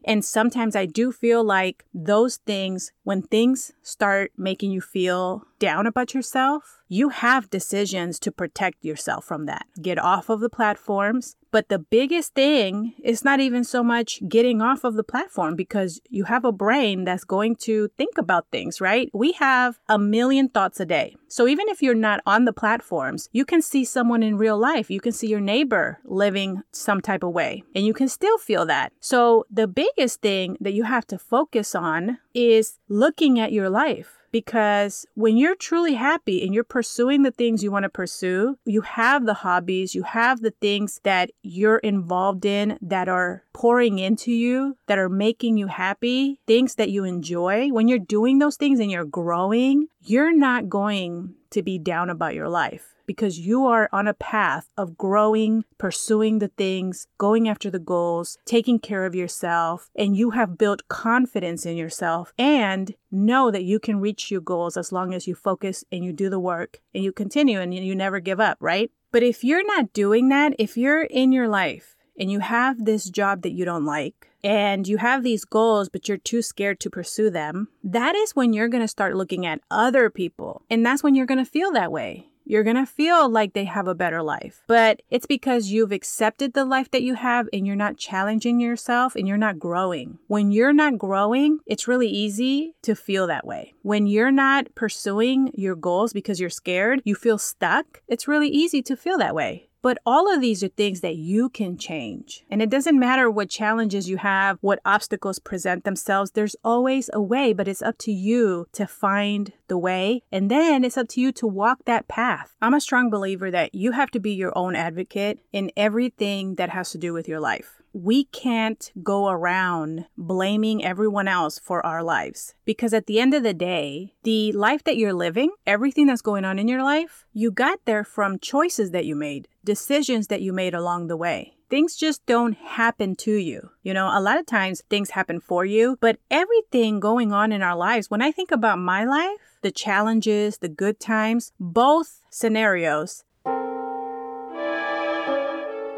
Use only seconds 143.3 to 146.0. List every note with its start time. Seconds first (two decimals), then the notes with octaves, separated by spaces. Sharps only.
143.46 C4 A4 A#4
144.54 E4 D5 G#5
145.27 C#4
145.66 A4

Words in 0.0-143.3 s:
And sometimes I do feel like those things, when things start making you feel down about yourself, you have decisions to protect yourself from that. Get off of the platforms. But the biggest thing is not even so much getting off of the platform because you have a brain that's going to think about things, right? We have a million thoughts a day. So even if you're not on the platforms, you can see someone in real life. You can see your neighbor living some type of way and you can still feel that. So the biggest thing that you have to focus on is looking at your life because when you're truly happy and you're pursuing the things you want to pursue, you have the hobbies, you have the things that you're involved in that are pouring into you, that are making you happy, things that you enjoy. When you're doing those things and you're growing, you're not going to be down about your life because you are on a path of growing, pursuing the things, going after the goals, taking care of yourself, and you have built confidence in yourself and know that you can reach your goals as long as you focus and you do the work and you continue and you never give up, right? But if you're not doing that, if you're in your life and you have this job that you don't like, and you have these goals, but you're too scared to pursue them, that is when you're going to start looking at other people. And that's when you're going to feel that way you're going to feel like they have a better life. But it's because you've accepted the life that you have and you're not challenging yourself and you're not growing. When you're not growing, it's really easy to feel that way. When you're not pursuing your goals because you're scared, you feel stuck, it's really easy to feel that way. But all of these are things that you can change. And it doesn't matter what challenges you have, what obstacles present themselves, there's always a way, but it's up to you to find the way. And then it's up to you to walk that path. I'm a strong believer that you have to be your own advocate in everything that has to do with your life we can't go around blaming everyone else for our lives. Because at the end of the day, the life that you're living, everything that's going on in your life, you got there from choices that you made, decisions that you made along the way. Things just don't happen to you. You know, a lot of times things happen for you, but everything going on in our lives, when I think about my life, the challenges, the good times, both scenarios,